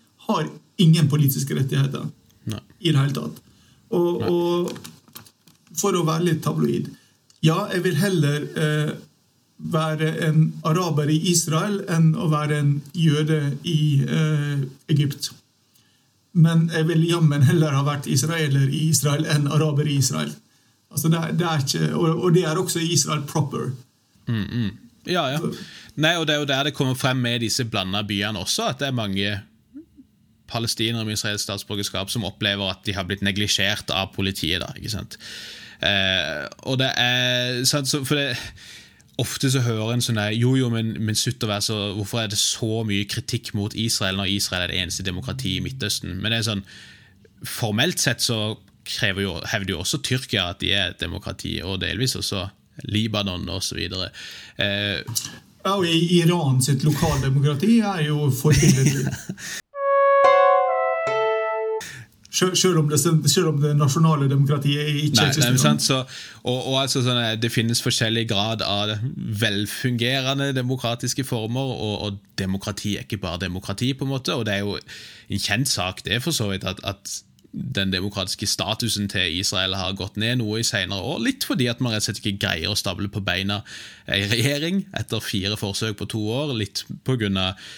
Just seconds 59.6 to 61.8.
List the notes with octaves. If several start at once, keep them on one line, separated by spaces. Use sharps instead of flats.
C#5
C5 F#5
E5
A4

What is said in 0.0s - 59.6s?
har ingen politiske rettigheter. I det hele tatt. Og, og, for å være litt tabloid Ja, jeg vil heller eh, være en araber i Israel enn å være en jøde i eh, Egypt. Men jeg vil jammen heller ha vært israeler i Israel enn araber i Israel. Altså det, det ikke, og, og det er også Israel proper. Mm, mm. Ja, ja. Nei, og Det er jo der det kommer frem med disse blanda byene også, at det er mange palestinere med israelsk statsborgerskap som opplever at de har blitt neglisjert av politiet. da, ikke sant? Eh, og det er sant, for det, Ofte så hører en sånn der, jo jo, men, men sutt og vær så, hvorfor er det så mye kritikk mot Israel når Israel er det eneste demokratiet i Midtøsten? Men det er sånn, formelt sett så krever jo, hevder jo også Tyrkia at de er et demokrati, og delvis også Libanon osv. Eh, ja, og Iran sitt lokaldemokrati er jo forbilledlig.